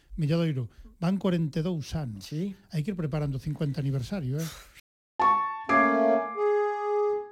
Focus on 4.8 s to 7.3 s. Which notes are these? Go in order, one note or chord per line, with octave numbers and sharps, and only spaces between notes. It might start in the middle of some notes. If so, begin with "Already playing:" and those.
A5 C#6
A3 A#3 C#4 D6 G#6 C7
G#4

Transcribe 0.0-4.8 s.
Milladoiro. Van 42 anos. Sí. Hai que ir preparando o 50 aniversario, eh?